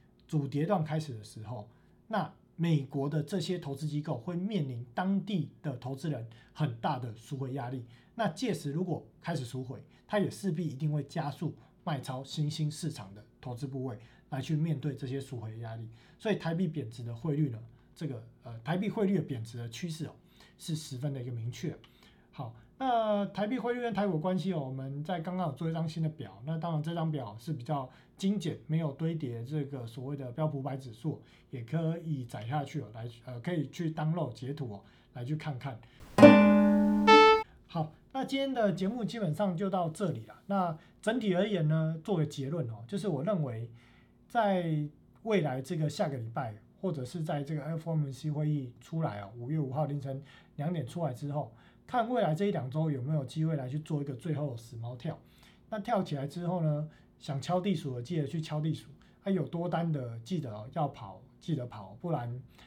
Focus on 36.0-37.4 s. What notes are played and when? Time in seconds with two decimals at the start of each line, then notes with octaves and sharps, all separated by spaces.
36.18 G#3 D4
37.07 A4